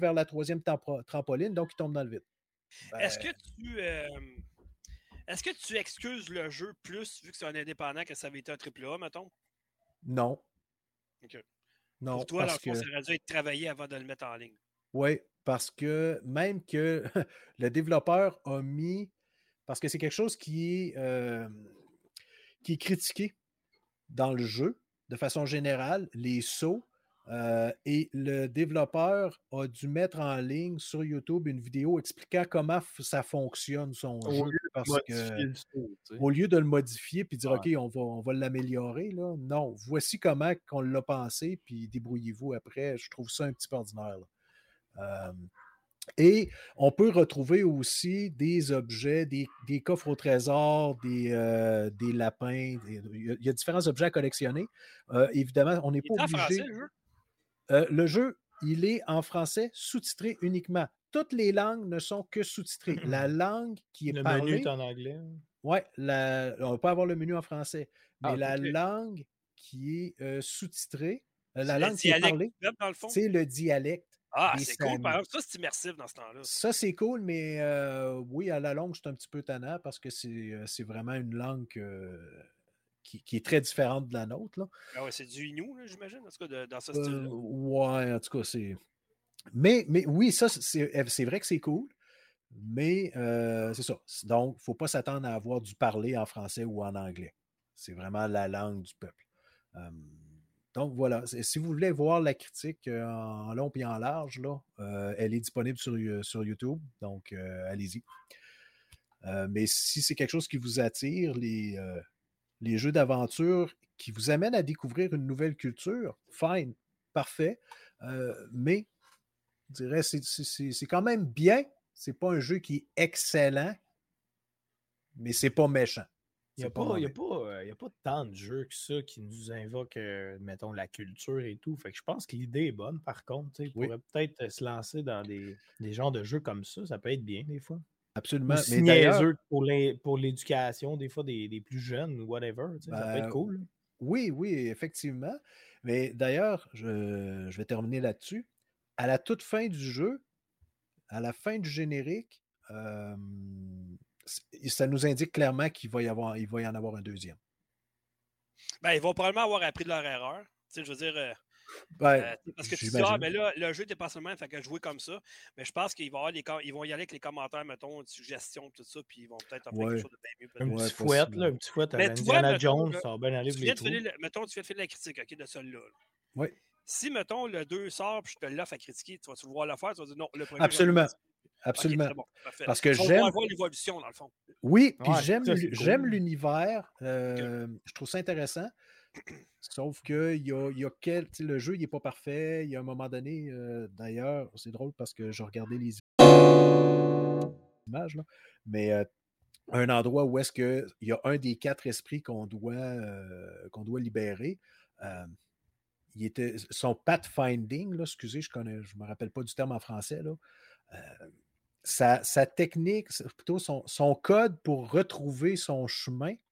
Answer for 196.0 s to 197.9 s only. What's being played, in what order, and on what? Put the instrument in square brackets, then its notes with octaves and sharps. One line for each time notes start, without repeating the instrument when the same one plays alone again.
[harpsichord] B2 D3 C#4 F4